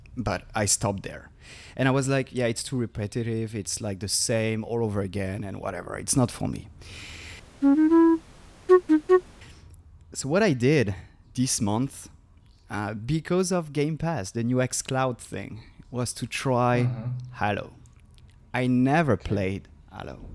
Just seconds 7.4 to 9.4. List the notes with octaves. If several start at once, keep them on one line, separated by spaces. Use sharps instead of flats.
C#4
D#4
E4
F#4
D#4
F#4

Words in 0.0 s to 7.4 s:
but I stopped there. And I was like, yeah, it's too repetitive. It's like the same all over again and whatever. It's not for me.